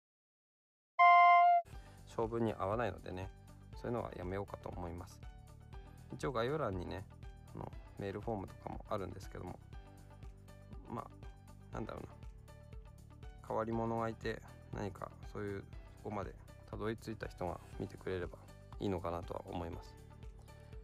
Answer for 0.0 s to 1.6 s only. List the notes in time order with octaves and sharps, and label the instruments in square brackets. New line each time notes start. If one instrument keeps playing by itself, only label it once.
[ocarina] F5 [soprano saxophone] C6